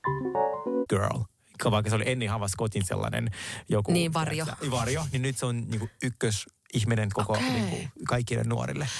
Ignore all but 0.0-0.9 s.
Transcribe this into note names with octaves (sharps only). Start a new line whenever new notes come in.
D2 C#3 G4 B5 C6 A6
C4 F#4
A4 C#5 D5 F#5 G#5 A#5
C6
A#3 C#4 F#4 B4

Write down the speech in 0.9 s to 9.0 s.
girl. Vaikka se oli ennen Hava Scottin sellainen joku... Niin, varjo. tiedätkö, Varjo, niin nyt se on niin kuin ykkös ihminen koko Okei. niin kuin, kaikille nuorille.